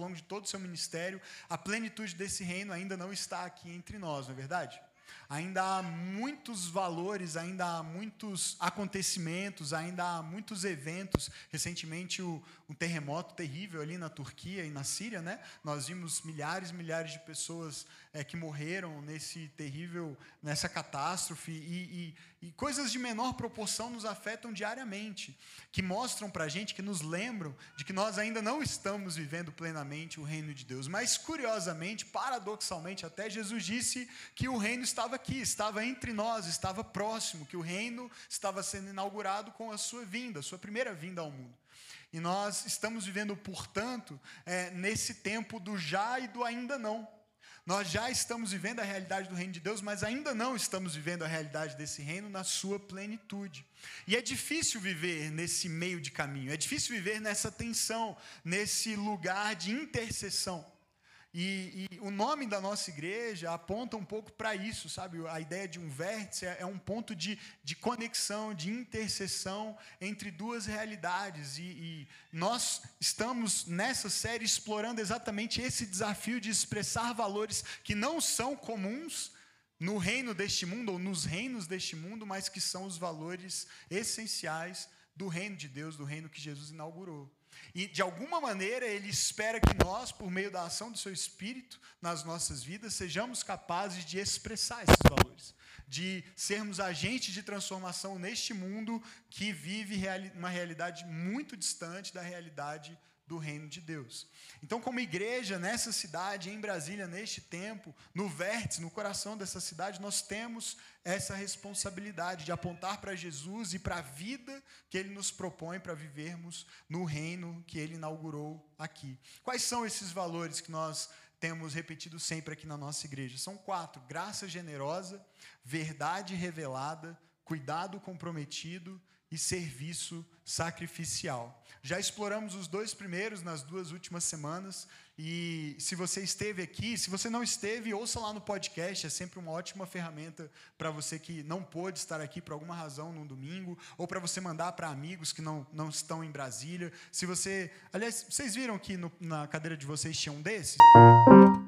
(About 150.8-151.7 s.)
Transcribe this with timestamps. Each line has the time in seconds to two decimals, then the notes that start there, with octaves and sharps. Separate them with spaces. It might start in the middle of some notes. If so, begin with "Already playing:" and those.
Already playing: A#5
150.95 A#2
151.27 G3 C4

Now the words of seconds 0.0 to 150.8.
longo de todo o seu ministério, a plenitude desse reino ainda não está aqui entre nós, não é verdade? Ainda há muitos valores, ainda há muitos acontecimentos, ainda há muitos eventos. Recentemente, o, um terremoto terrível ali na Turquia e na Síria, né? Nós vimos milhares e milhares de pessoas é, que morreram nesse terrível, nessa catástrofe e, e, e coisas de menor proporção nos afetam diariamente, que mostram para a gente, que nos lembram de que nós ainda não estamos vivendo plenamente o reino de Deus. Mas curiosamente, paradoxalmente, até Jesus disse que o reino estava aqui, estava entre nós, estava próximo, que o reino estava sendo inaugurado com a sua vinda, a sua primeira vinda ao mundo. E nós estamos vivendo, portanto, é, nesse tempo do já e do ainda não. Nós já estamos vivendo a realidade do reino de Deus, mas ainda não estamos vivendo a realidade desse reino na sua plenitude. E é difícil viver nesse meio de caminho, é difícil viver nessa tensão, nesse lugar de intercessão. E, e, o nome da nossa igreja aponta um pouco para isso, sabe? A ideia de um vértice é, é, um ponto de, de conexão, de interseção entre duas realidades. E, e, nós estamos nessa série explorando exatamente esse desafio de expressar valores que não são comuns no reino deste mundo ou nos reinos deste mundo, mas que são os valores essenciais do reino de Deus, do reino que Jesus inaugurou. E de alguma maneira ele espera que nós, por meio da ação do seu espírito nas nossas vidas, sejamos capazes de expressar esses valores, de sermos agentes de transformação neste mundo que vive uma realidade muito distante da realidade do reino de Deus. Então, como igreja nessa cidade, em Brasília, neste tempo, no vértice, no coração dessa cidade, nós temos essa responsabilidade de apontar para Jesus e para a vida que ele nos propõe para vivermos no reino que ele inaugurou aqui. Quais são esses valores que nós temos repetido sempre aqui na nossa igreja. São quatro: graça generosa, verdade revelada, cuidado comprometido e serviço sacrificial. Já exploramos os dois primeiros nas duas últimas semanas e se você esteve aqui, se você não esteve, ouça lá no podcast, é sempre uma ótima ferramenta para você que não pôde estar aqui por alguma razão num domingo ou para você mandar para amigos que não, não estão em Brasília. Se você, aliás, vocês viram que no, na cadeira de vocês tinha um desse?